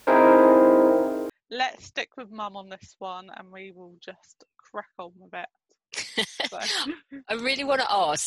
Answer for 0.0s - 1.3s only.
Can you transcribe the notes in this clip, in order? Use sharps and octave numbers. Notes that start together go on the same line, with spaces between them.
C4 D#4 E4 G#4 A#4 C5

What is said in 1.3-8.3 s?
Let's stick with Mum on this one, and we will just crack on with it. So, I really want to ask.